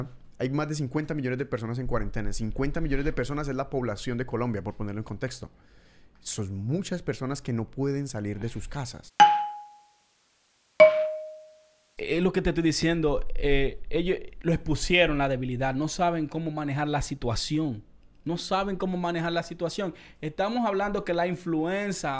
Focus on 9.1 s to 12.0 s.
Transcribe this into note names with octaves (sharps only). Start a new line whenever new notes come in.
G#5
D#5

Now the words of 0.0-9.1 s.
claro. Hay más de 50 millones de personas en cuarentena. 50 millones de personas es la población de Colombia, por ponerlo en contexto. Son muchas personas que no pueden salir de sus casas.